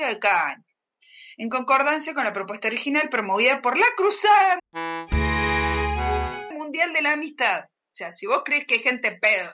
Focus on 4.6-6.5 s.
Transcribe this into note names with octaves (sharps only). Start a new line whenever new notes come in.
E3
D2 E3 G#4 C6 A#6 D7
B2 F#5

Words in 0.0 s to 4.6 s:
de cada año. En concordancia con la propuesta original promovida por la Cruzada